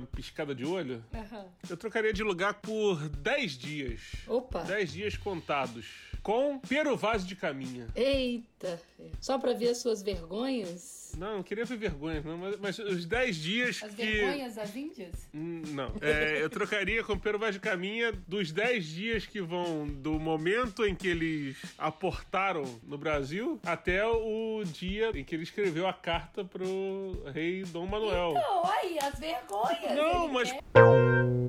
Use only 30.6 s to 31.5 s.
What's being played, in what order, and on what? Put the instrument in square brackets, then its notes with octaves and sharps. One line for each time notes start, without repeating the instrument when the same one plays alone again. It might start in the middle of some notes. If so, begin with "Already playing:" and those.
[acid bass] A#2 [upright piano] A#4 C5
[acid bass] C3
B2